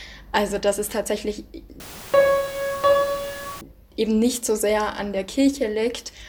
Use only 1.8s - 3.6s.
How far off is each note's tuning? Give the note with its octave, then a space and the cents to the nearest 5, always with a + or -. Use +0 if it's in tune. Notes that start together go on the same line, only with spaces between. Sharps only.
C#5 -5
C#5 +25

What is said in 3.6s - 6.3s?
eben nicht so sehr an der Kirche liegt